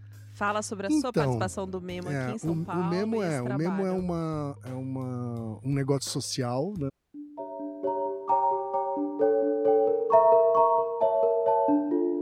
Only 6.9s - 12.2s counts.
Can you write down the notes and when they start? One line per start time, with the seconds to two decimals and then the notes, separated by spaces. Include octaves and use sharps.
7.14 D4
7.37 G4 C#5 E5 A#5
7.60 D4
7.83 G4 C#5 E5 A#5
8.06 G4
8.28 C#5 G5 A#5 D6
8.51 G4
8.73 C#5 G5 A#5 D6
8.97 D4
9.19 A4 C#5 G5
9.42 D4
9.65 A4 C#5 G5
9.87 A#4
10.10 E5 A#5 C#6
10.32 A#4
10.55 E5 A#5 C#6
10.78 A#4
11.01 C#5 E5 A5
11.23 A#4
11.46 C#5 E5 A5
11.68 D4
11.91 F4 A4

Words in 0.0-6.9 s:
Fala sobre a sua Então, participação do Memo É, aqui em São o, Paulo. o Memo é, o Memo é uma é uma um negócio social, né?